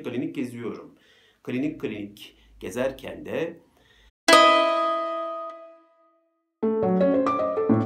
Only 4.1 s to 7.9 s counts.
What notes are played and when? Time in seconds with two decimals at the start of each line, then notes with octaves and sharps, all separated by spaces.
4.28 E4 D#5
6.63 A3
6.83 F#3
7.01 C#4
7.14 C5
7.26 D6
7.39 D#5
7.57 A4
7.69 A2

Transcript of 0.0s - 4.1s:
klinik geziyorum. Klinik klinik gezerken de